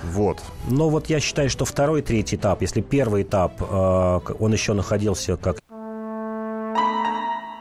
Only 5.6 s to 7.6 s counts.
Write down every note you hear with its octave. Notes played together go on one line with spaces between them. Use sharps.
A3
A#5 B5
A#5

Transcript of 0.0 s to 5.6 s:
вот. Но вот я считаю, что второй третий этап, если первый этап, э, он еще находился, как